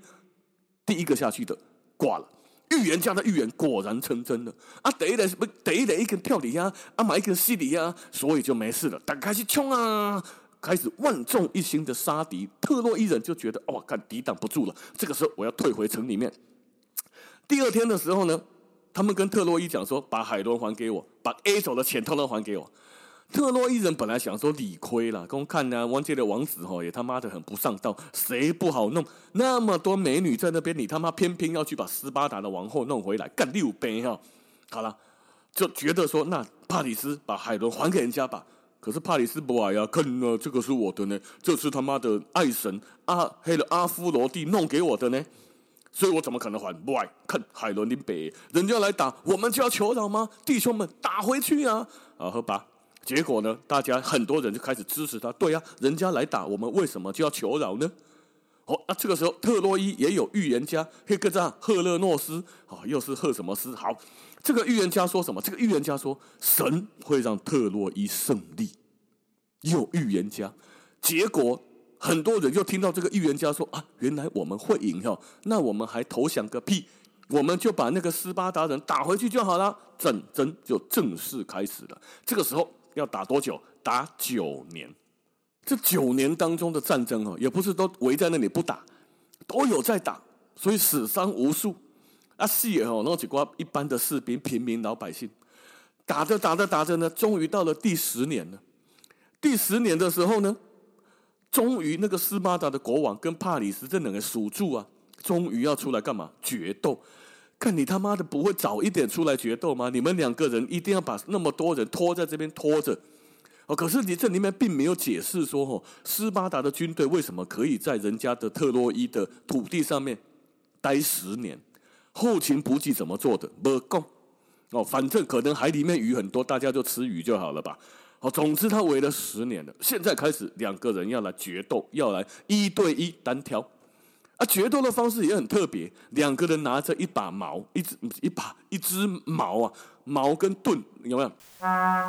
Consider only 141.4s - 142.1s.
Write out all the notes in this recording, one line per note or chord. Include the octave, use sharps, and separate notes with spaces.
F#3